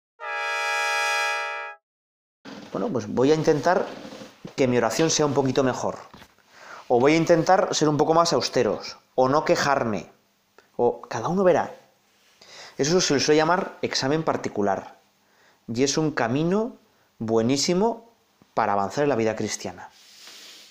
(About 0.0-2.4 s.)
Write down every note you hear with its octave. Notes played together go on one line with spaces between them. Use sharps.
G#4 A#4 D5 E5 G#5